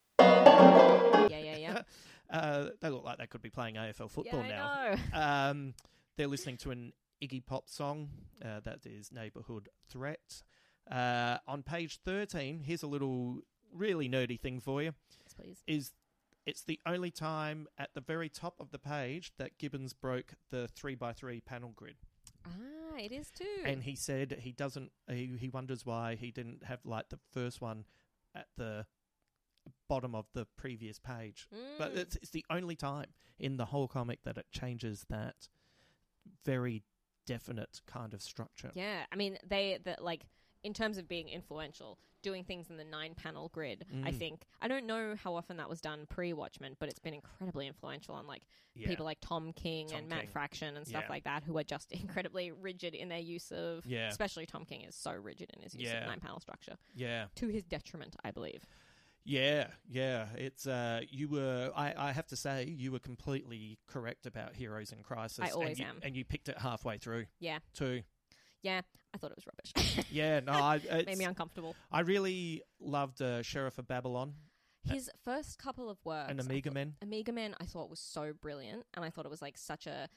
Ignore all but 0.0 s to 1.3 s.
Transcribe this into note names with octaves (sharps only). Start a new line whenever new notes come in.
F#3 B3 D#5 F5
D#3 C#5 D5 A5
F#3 A3 A#3 C4
B4 C5 E5
A#3
A3 D4 G#4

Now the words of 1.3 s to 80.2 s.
Yeah, yeah, yeah. uh, they look like they could be playing AFL football yeah, now. Know. Um, they're listening to an Iggy Pop song uh, that is "Neighborhood Threat." Uh, on page thirteen, here's a little really nerdy thing for you: Yes, please. is it's the only time at the very top of the page that Gibbons broke the three by three panel grid. Ah, it is too. and he said he doesn't he, he wonders why he didn't have like the first one at the bottom of the previous page but Mm. it's, it's the only time in the whole comic that it changes that very definite kind of structure Yeah, I mean they the like in terms of being influential, doing things in the nine panel grid. Mm. I think I don't know how often that was done pre Watchmen, but it's been incredibly influential on like Yeah. people like Tom King Tom and Matt Fraction and stuff Yeah. like that, who are just incredibly rigid in their use of. Yeah. especially Tom King is so rigid in his use Yeah. of nine panel structure Yeah. to his detriment, I believe. Yeah, yeah. It's uh you were I, I have to say you were completely correct about Heroes in Crisis. I always and you, am. And you picked it halfway through Yeah, too. Yeah. I thought it was rubbish. Yeah, no, I Made me uncomfortable. I really loved uh, Sheriff of Babylon His first couple of works and Omega thought- Men. Omega Men, I thought was so brilliant, and I thought it was like such a